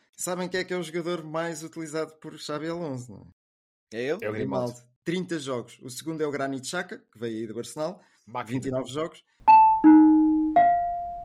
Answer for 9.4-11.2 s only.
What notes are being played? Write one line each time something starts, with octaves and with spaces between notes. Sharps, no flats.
A5
D#4
F5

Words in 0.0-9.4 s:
Sabem quem é que é o jogador mais utilizado por Xabi Alonso, não é? É ele? É o Grimaldo. 30 jogos. O segundo é o Granit Xhaka, que veio aí do Arsenal, Máquina. 29 jogos.